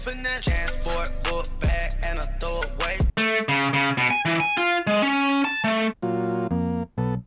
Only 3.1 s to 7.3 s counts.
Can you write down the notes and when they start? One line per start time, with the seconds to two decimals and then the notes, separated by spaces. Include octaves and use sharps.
3.18 A3
3.49 C#3
3.73 C#3
3.98 B2
4.11 G#5
4.25 E3
4.40 G#5
4.57 F4
4.87 G#3
5.02 C#4
5.45 A5
5.64 A3
6.02 A#2 F#3 F4
6.51 F2 A#3
6.98 B1 B3 A4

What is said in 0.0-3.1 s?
Transport, book bag, and a throwaway.